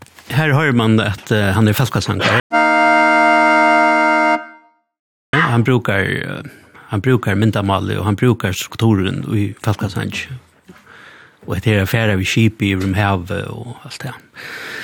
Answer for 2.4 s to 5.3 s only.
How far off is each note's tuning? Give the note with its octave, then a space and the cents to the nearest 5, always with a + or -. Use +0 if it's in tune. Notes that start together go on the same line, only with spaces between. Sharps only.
A#3 -10 D#4 +0 F5 +0